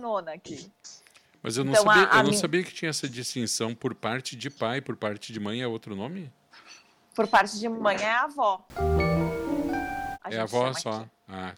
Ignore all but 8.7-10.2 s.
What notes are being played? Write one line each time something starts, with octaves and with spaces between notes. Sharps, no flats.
D#2 G4 F5
E3 A#4 D5 C#7
E4 A#4
C#4 D4 E4
F#5 G5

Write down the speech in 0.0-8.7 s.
nona aqui Mas eu não, Então, sabia, a- a eu não sabia que tinha essa distinção por parte de pai, por parte de mãe é outro nome? por parte de mãe é avó